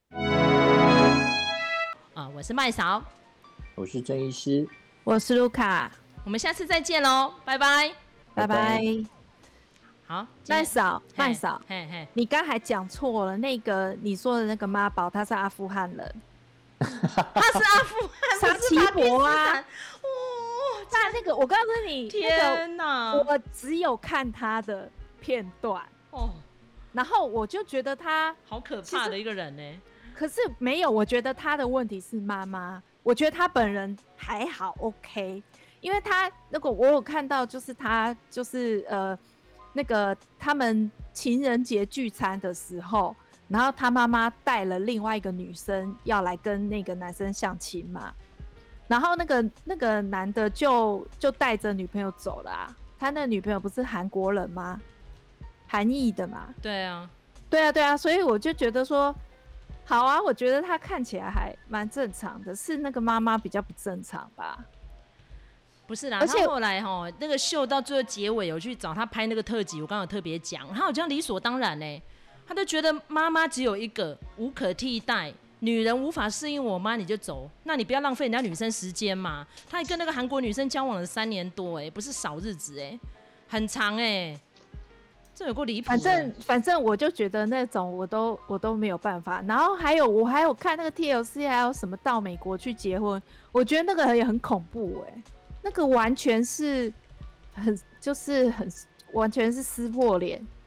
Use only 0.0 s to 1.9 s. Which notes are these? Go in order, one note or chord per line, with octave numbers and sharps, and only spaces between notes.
E2 C#3 G#3 B3 E4 F#5
G#5
E5